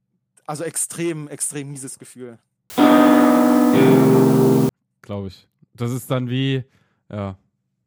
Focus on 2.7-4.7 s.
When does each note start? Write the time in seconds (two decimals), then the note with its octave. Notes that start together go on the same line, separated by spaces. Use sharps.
2.78 B3 D4 D#4
3.73 A2 C3 D#3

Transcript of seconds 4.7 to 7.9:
Glaube ich. Das ist dann wie, ja,